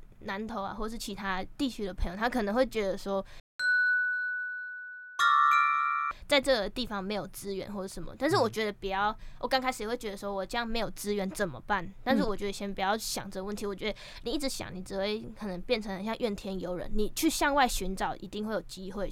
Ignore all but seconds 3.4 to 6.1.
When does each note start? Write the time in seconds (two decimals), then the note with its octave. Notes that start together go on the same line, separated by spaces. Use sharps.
3.59 F#6
5.19 C#6 D6 E6 F6 A6 A#6
5.51 F6 D7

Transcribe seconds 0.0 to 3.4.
南投啊，或是其他地区的朋友，他可能会觉得说，